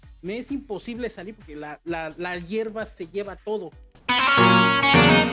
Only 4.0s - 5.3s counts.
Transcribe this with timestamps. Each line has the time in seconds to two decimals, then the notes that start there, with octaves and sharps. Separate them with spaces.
4.09 B3
4.19 C4
4.27 C#4
4.37 A#2 F#3 A#3
4.83 C#4
4.93 E2 C#3 F#3 A#3 D4
5.09 D#4